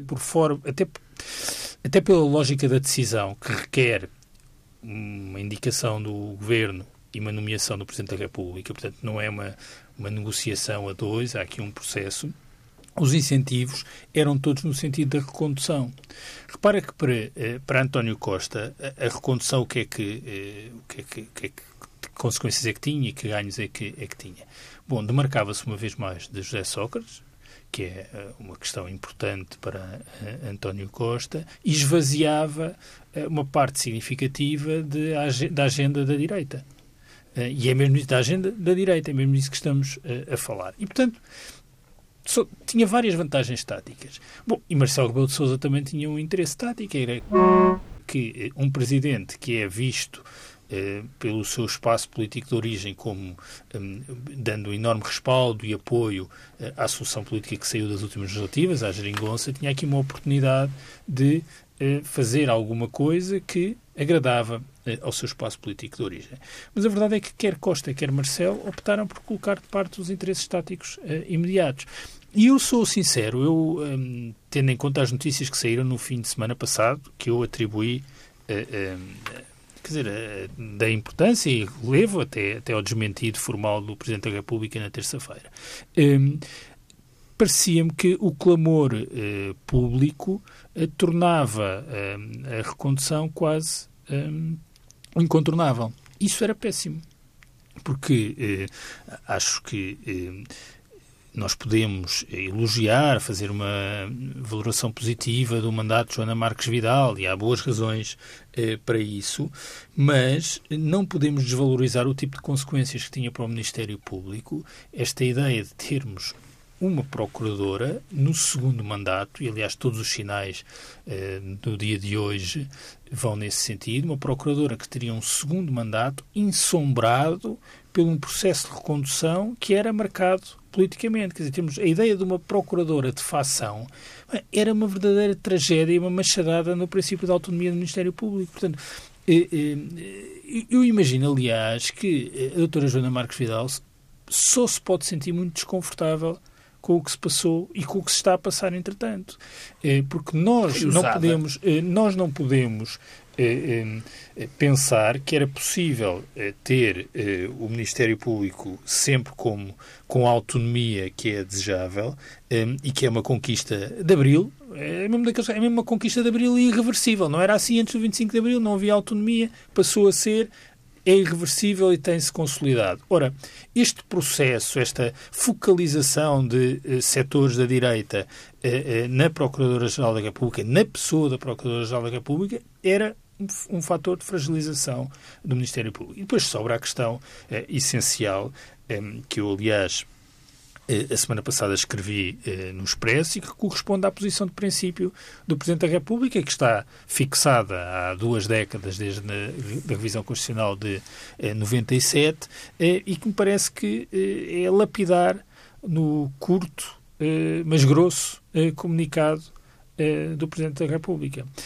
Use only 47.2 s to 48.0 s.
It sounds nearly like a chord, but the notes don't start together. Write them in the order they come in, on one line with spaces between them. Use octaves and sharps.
G#3 F#4 F#3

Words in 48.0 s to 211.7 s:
que eh, um presidente que é visto eh, pelo seu espaço político de origem como um, dando enorme respaldo e apoio eh, à solução política que saiu das últimas legislativas, à geringonça, tinha aqui uma oportunidade de eh, fazer alguma coisa que agradava ao seu espaço político de origem. Mas a verdade é que quer Costa, quer Marcelo optaram por colocar de parte os interesses táticos imediatos. E eu sou sincero, eu, um, tendo em conta as notícias que saíram no fim de semana passado, que eu atribuí, uh, quer dizer, uh, da importância e relevo até, até ao desmentido formal do Presidente da República na terça-feira, um, parecia-me que o clamor uh, público uh, tornava uh, a recondução quase um, incontornável. Isso era péssimo, porque acho que nós podemos elogiar, fazer uma valoração positiva do mandato de Joana Marques Vidal, e há boas razões eh, para isso, mas não podemos desvalorizar o tipo de consequências que tinha para o Ministério Público esta ideia de termos uma procuradora no segundo mandato, e aliás todos os sinais eh, do dia de hoje vão nesse sentido, uma procuradora que teria um segundo mandato ensombrado por um processo de recondução que era marcado politicamente. Quer dizer, temos a ideia de uma procuradora de facção era uma verdadeira tragédia e uma machadada no princípio da autonomia do Ministério Público. Portanto, eh, eh, eu imagino, aliás, que a doutora Joana Marques Vidal só se pode sentir muito desconfortável com o que se passou e com o que se está a passar entretanto. É, porque nós não podemos, nós não podemos pensar que era possível ter o Ministério Público sempre como, com a autonomia que é desejável e que é uma conquista de Abril, é mesmo, daqueles, é mesmo uma conquista de Abril irreversível. Não era assim antes do 25 de Abril, não havia autonomia, passou a ser é irreversível e tem-se consolidado. Ora, este processo, esta focalização de eh, setores da direita eh, eh, na Procuradora-Geral da República, na pessoa da Procuradora-Geral da República, era um, fator de fragilização do Ministério Público. E depois sobra a questão eh, essencial, eh, que eu, aliás, eh, a semana passada escrevi eh, no Expresso e que corresponde à posição de princípio do Presidente da República, que está fixada há duas décadas, desde a revisão constitucional de eh, 97, eh, e que me parece que eh, é lapidar no curto, eh, mas grosso, comunicado do Presidente da República.